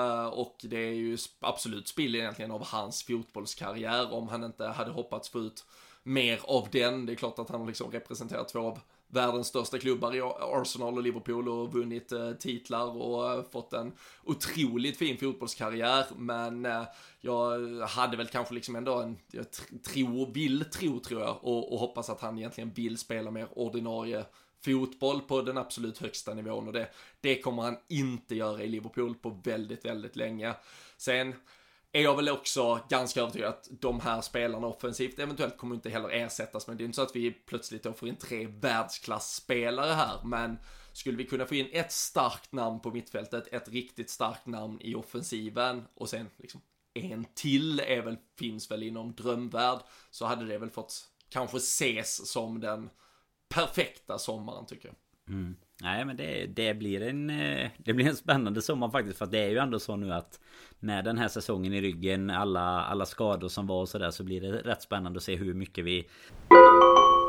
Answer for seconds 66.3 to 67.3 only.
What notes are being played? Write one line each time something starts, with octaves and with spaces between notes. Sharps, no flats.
F4 A4 C5 D#6
D#6
C#6
C#6